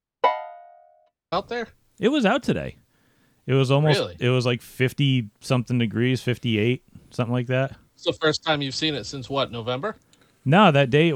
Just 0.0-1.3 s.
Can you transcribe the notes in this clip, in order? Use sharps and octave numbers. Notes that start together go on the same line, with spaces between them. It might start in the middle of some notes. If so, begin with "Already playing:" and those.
D#5 F5 F#5 A5 B5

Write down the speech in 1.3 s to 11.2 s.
out there. It was out today. It was almost. Really? It was like fifty something degrees, fifty eight, something like that. It's the first time you've seen it since what November. No, that day it